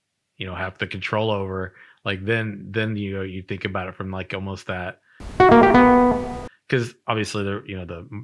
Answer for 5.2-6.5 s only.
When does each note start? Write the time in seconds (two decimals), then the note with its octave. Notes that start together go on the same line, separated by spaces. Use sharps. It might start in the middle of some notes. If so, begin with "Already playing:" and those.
5.40 F#4
5.51 A#3
5.63 G4
5.74 B3